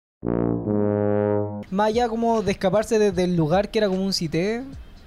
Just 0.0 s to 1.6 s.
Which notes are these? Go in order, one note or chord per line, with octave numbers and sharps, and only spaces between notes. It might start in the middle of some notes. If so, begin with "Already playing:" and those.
A#1
G#2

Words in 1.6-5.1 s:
Más allá como de escaparse desde el lugar que era como un cité.